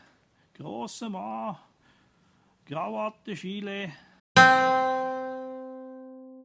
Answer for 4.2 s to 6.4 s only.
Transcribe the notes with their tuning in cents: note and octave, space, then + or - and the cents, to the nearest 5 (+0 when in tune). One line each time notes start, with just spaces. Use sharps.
C4 -10